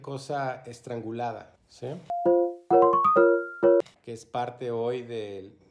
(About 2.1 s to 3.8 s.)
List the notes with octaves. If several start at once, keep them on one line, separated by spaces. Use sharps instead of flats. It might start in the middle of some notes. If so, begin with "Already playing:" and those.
Already playing: F5
F4 C5
F4 A#4 C#5 F#5
C6
C#6
D#6
F4 A#4 C#5 F6
F4 A#4 C#5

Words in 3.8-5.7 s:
que es parte hoy del,